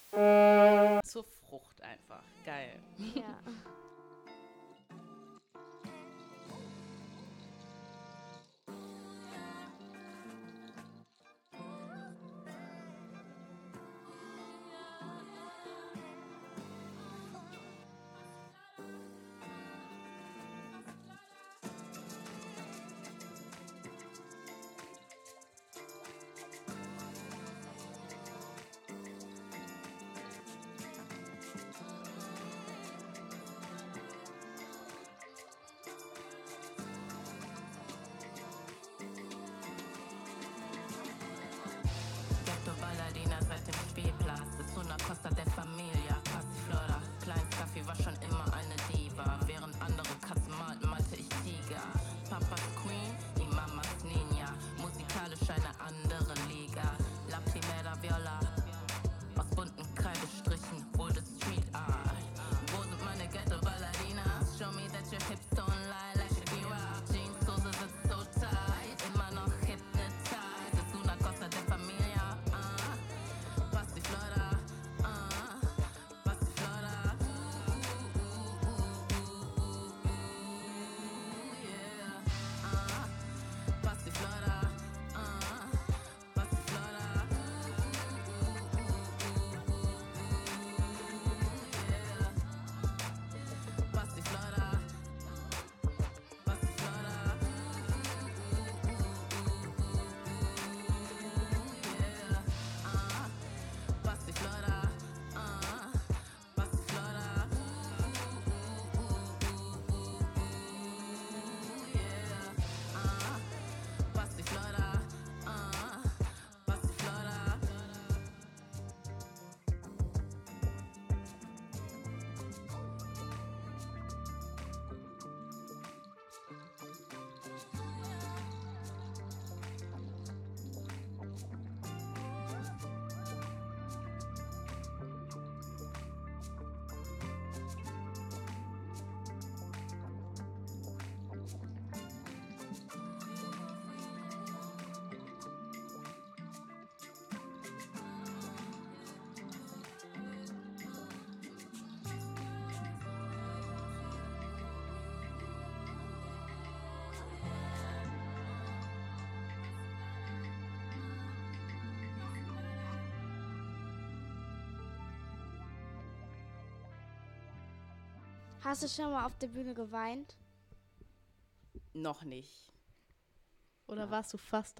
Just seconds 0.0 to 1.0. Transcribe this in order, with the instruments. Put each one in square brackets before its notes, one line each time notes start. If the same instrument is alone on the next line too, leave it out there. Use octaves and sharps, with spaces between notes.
[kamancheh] G#3